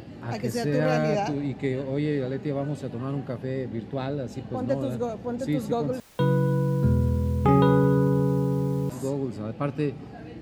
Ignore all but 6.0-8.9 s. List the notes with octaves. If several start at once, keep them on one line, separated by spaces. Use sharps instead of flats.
C#3 F#3 E4 B4
E2 B2 G#3
C#3 F#3 C#4 G#4
B4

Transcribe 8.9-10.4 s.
tus goggles. Aparte,